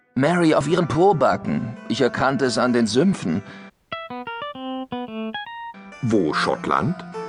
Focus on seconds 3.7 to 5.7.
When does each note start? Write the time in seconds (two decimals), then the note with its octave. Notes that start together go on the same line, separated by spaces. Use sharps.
3.92 E5
4.10 B3
4.27 A#4
4.42 D5
4.55 C4
4.92 B3
5.08 A3
5.34 G#5
5.46 A#5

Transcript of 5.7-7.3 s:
Wo Schottland?